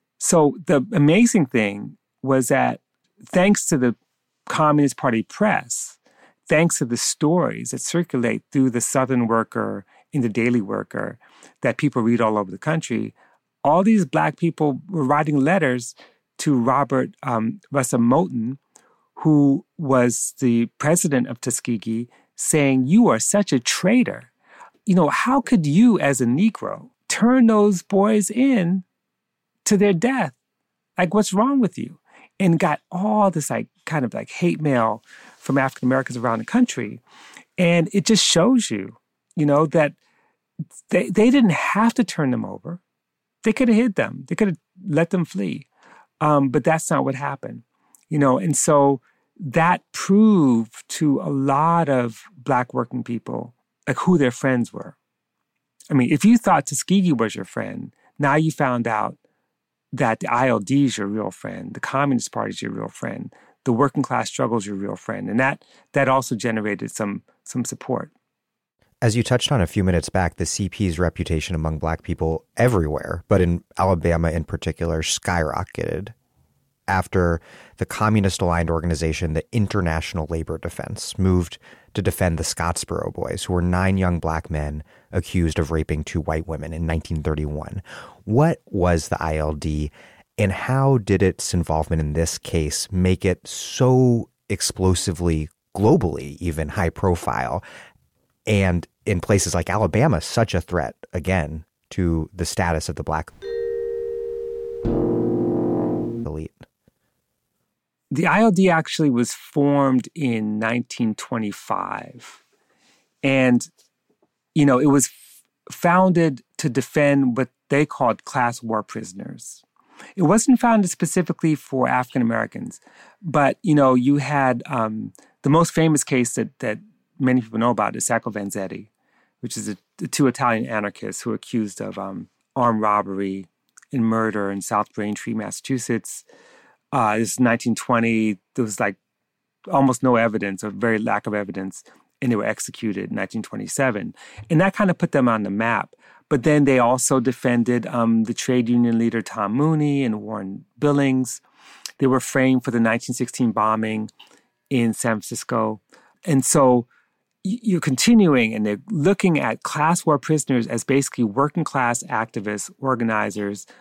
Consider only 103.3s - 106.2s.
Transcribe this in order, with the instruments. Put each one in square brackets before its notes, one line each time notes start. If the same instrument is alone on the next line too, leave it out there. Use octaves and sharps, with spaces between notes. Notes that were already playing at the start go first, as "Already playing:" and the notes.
[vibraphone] G4 A#4
[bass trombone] F1 [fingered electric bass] A#2 [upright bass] G#3 B3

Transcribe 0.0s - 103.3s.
So the amazing thing was that thanks to the Communist Party press, thanks to the stories that circulate through the Southern Worker in the Daily Worker that people read all over the country, all these black people were writing letters to Robert um, Russa Moton, who was the president of Tuskegee, saying, You are such a traitor. You know, how could you, as a Negro, turn those boys in to their death? Like, what's wrong with you? And got all this, like, kind of like hate mail from African Americans around the country. And it just shows you, you know, that they, they didn't have to turn them over. They could have hid them, they could have let them flee. Um, but that's not what happened, you know. And so that proved to a lot of black working people like who their friends were. I mean, if you thought Tuskegee was your friend, now you found out that the ILD is your real friend, the Communist Party is your real friend, the working class struggle is your real friend, and that that also generated some some support. As you touched on a few minutes back, the CP's reputation among black people everywhere, but in Alabama in particular, skyrocketed after the communist aligned organization, the International Labor Defense, moved to defend the Scottsboro Boys, who were nine young black men accused of raping two white women in 1931. What was the ILD, and how did its involvement in this case make it so explosively, globally, even high profile, and in places like Alabama, such a threat, again, to the status of the black